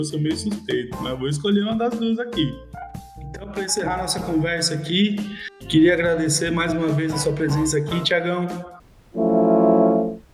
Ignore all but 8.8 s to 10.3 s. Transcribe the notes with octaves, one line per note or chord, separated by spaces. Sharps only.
F3 F#3 A3 C#4 E4 F4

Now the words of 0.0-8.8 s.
eu sou meio suspeito, mas vou escolher uma das duas aqui. Então, para encerrar nossa conversa aqui, queria agradecer mais uma vez a sua presença aqui, Tiagão.